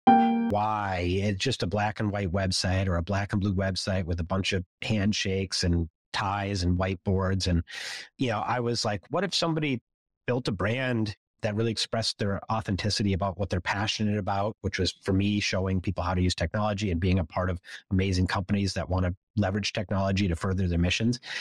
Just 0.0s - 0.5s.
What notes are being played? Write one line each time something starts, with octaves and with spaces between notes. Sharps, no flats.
A#3 G5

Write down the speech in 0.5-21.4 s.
Why? It's just a black and white website or a black and blue website with a bunch of handshakes and ties and whiteboards. And, you know, I was like, what if somebody built a brand that really expressed their authenticity about what they're passionate about, which was for me showing people how to use technology and being a part of amazing companies that want to leverage technology to further their missions.